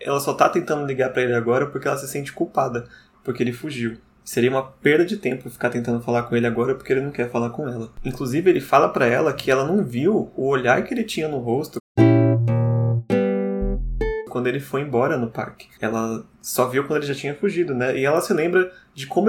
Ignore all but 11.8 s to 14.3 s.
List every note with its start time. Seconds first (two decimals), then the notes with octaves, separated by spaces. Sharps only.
11.97 A#2 C#4 E4 G4
12.48 D#2
13.10 G3 B3
13.61 E1
14.01 A4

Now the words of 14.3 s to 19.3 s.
quando ele foi embora no parque. Ela só viu quando ele já tinha fugido, né? E ela se lembra de como